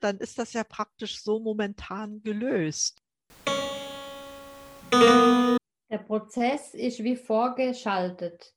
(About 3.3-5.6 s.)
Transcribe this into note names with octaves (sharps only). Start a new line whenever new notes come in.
C#4
B3
A#3
B3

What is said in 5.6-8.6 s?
Der Prozess ist wie vorgeschaltet.